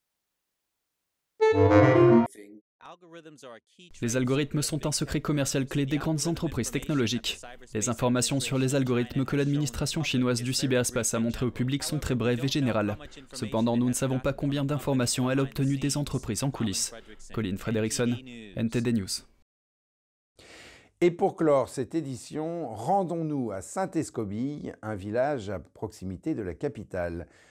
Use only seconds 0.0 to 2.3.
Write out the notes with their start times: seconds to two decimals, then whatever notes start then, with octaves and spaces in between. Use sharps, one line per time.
1.41 A4
1.54 G2
1.68 G#2
1.82 C3
1.94 F4
2.11 A#3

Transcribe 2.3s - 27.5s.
Les algorithmes sont un secret commercial clé des grandes entreprises technologiques. Les informations sur les algorithmes que l'administration chinoise du cyberespace a montrées au public sont très brèves et générales. Cependant, nous ne savons pas combien d'informations elle a obtenues des entreprises en coulisses. Colin Frederickson, NTD News. Et pour clore cette édition, rendons-nous à Saint-Escobille, un village à proximité de la capitale.